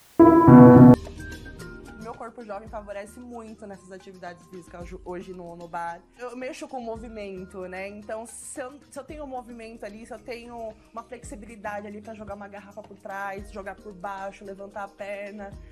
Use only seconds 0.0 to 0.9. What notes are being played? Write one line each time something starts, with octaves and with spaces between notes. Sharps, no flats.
E4
B2
B2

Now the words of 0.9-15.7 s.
meu corpo jovem favorece muito nessas atividades físicas hoje no, no bar. Eu mexo com o movimento, né? Então, se eu, se eu tenho um movimento ali, se eu tenho uma flexibilidade ali para jogar uma garrafa por trás, jogar por baixo, levantar a perna.